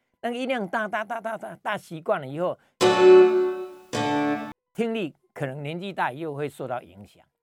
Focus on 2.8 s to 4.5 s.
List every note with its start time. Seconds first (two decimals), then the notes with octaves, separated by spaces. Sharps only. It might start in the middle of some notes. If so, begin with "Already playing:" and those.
2.81 F#3 A3 D4 F#4 A4
3.93 D3 A3 D4